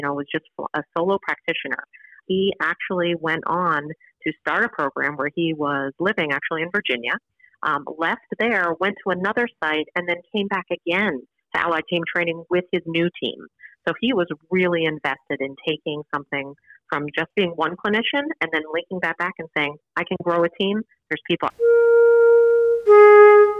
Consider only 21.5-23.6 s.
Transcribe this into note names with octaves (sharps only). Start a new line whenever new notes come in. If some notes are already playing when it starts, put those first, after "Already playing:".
A#4
G#4